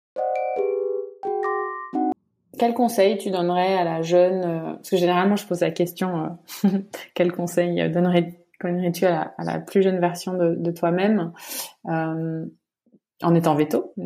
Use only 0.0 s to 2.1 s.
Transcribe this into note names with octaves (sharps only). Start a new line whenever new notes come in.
C5 D5 D#5 F#5
D7
G4 G#4 B4
F#4 G#4 G5
C6 D6 A#6
C4 D4 D#4 F#4 F#5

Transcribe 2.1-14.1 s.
Quel conseil tu donnerais à la jeune, parce que généralement je pose la question, quel conseil donnerais connaîtrais-tu à, la plus jeune version de, de toi-même euh, en étant veto?